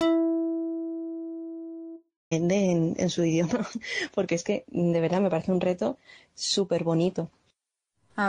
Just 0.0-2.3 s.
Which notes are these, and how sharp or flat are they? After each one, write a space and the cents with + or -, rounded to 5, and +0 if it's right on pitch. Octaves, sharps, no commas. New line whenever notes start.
E4 +0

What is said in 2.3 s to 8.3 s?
Ende en, su idioma, porque es que de verdad me parece un reto súper bonito. A